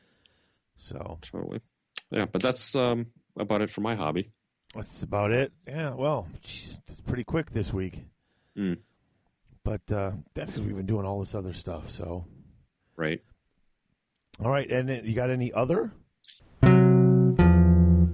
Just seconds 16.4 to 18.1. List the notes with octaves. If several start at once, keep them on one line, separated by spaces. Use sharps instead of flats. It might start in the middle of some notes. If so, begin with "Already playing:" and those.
C3 F#3
E2 F3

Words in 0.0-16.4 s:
So totally, yeah. But that's um, about it for my hobby. That's about it. Yeah. Well, geez, it's pretty quick this week. Mm. But uh, that's because we've been doing all this other stuff. So. Right. All right, and you got any other?